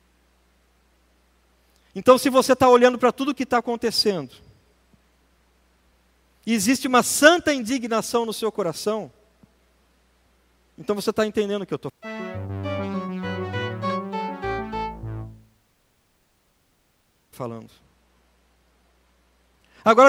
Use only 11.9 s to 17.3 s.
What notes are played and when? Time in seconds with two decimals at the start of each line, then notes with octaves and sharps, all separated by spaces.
12.03 A3 E5
12.19 F#3
12.34 G2
12.49 G2
12.63 C#4 D5
12.78 G3
12.93 F#3 C#5
13.08 F#3
13.23 G2 B4
13.38 F#4
13.53 A2 B4
13.68 F#3
13.83 G3 C#5
13.98 G3
14.13 F#3 A4
14.28 C#4
14.43 A1 G4
14.58 A3
14.73 A1 A4
14.87 A1
15.02 A2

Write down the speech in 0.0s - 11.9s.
Então, se você está olhando para tudo o que está acontecendo, e existe uma santa indignação no seu coração, então você está entendendo o que eu estou